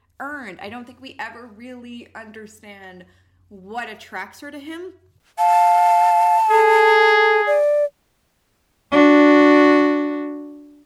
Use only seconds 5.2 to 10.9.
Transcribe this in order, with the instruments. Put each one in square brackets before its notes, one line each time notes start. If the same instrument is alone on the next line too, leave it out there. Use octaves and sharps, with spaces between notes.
[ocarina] F5 [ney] A5
[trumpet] G#4 [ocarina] A4
[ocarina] D5
[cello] D4 F#4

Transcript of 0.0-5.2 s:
earned. I don't think we ever really understand what attracts her to him